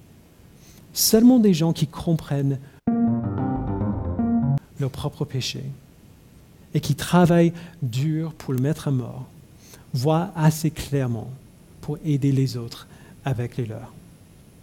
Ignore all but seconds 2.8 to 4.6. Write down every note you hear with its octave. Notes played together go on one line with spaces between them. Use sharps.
A#3
A#2
G2
C3
G#1
G2
G#2
D#1
F2
A#3
C#3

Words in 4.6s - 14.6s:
leur propre péché et qui travaillent dur pour le mettre à mort voient assez clairement pour aider les autres avec les leurs.